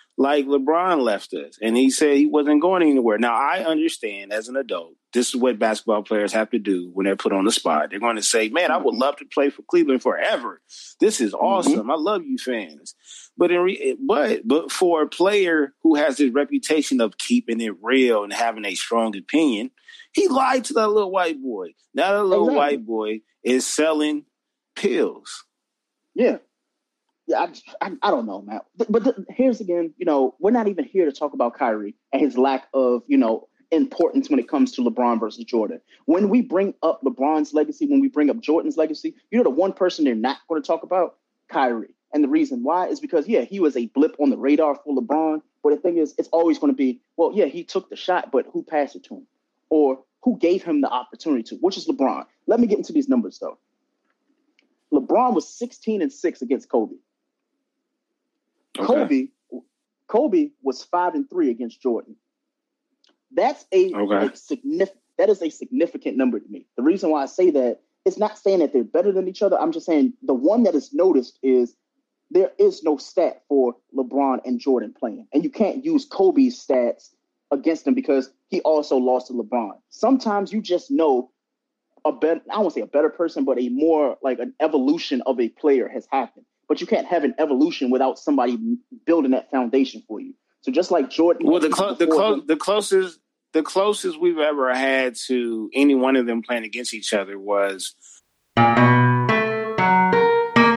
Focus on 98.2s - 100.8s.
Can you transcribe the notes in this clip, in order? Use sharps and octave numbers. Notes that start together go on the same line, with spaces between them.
A#2
B2
A3
F#3
A#4
A#3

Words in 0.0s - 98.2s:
like LeBron left us," and he said he wasn't going anywhere. Now I understand as an adult, this is what basketball players have to do when they're put on the spot. They're going to say, "Man, I would love to play for Cleveland forever. This is mm-hmm. awesome. Mm-hmm. I love you, fans." But in re- but but for a player who has this reputation of keeping it real and having a strong opinion, he lied to that little white boy. Now that little exactly. white boy is selling pills. Yeah. Yeah, I, I, I don't know, man. But the, here's again, you know, we're not even here to talk about Kyrie and his lack of, you know, importance when it comes to LeBron versus Jordan. When we bring up LeBron's legacy, when we bring up Jordan's legacy, you know, the one person they're not going to talk about, Kyrie. And the reason why is because, yeah, he was a blip on the radar for LeBron. But the thing is, it's always going to be, well, yeah, he took the shot, but who passed it to him? or who gave him the opportunity to, which is LeBron. Let me get into these numbers though. LeBron was 16 and 6 against Kobe. Okay. Kobe Kobe was 5 and 3 against Jordan. That's a okay. significant that is a significant number to me. The reason why I say that it's not saying that they're better than each other. I'm just saying the one that is noticed is there is no stat for LeBron and Jordan playing. And you can't use Kobe's stats against him because he also lost to LeBron. Sometimes you just know a better, I won't say a better person, but a more like an evolution of a player has happened. But you can't have an evolution without somebody building that foundation for you. So just like Jordan, well, the clo- the, clo- the closest the closest we've ever had to any one of them playing against each other was